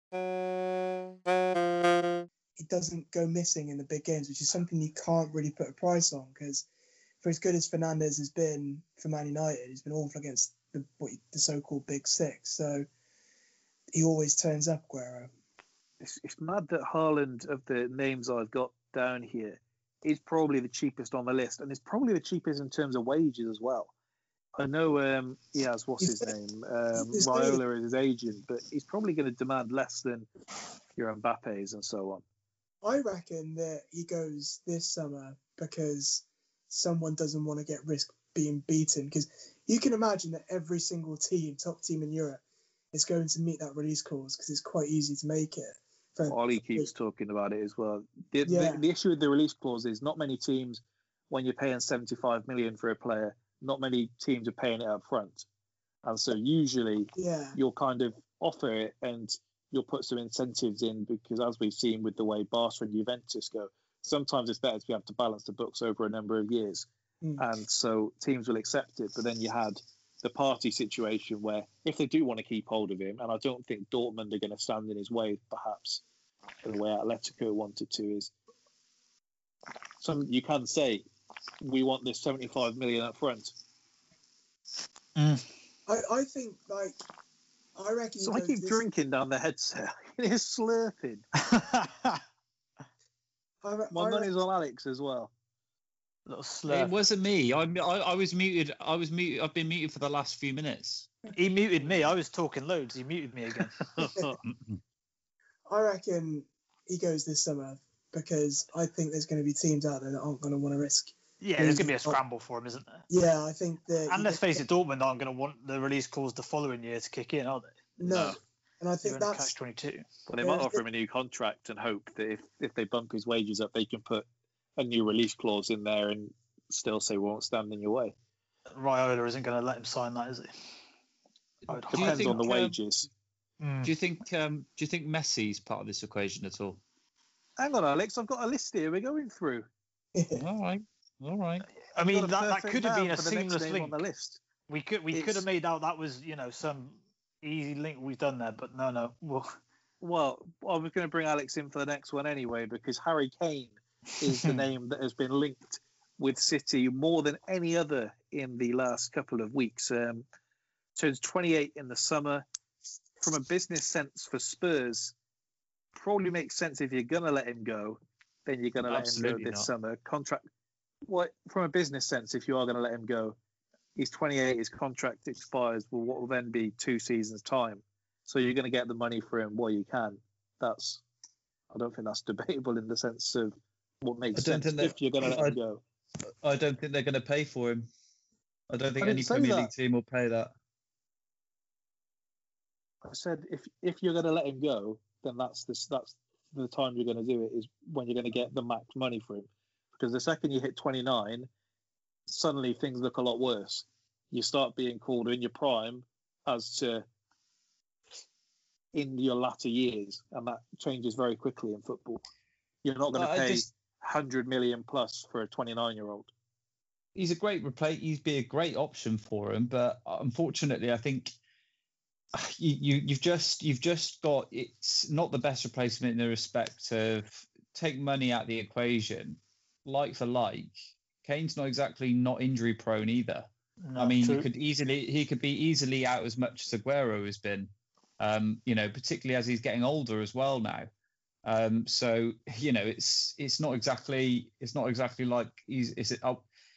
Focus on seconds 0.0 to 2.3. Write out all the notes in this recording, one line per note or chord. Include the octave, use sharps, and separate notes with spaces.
F#3
F#3
F3
F3
F3